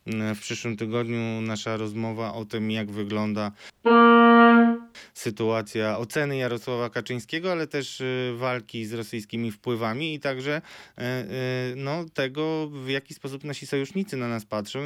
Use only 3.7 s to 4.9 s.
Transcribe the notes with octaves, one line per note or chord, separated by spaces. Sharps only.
A#3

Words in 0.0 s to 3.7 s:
w przyszłym tygodniu. Nasza rozmowa o tym, jak wygląda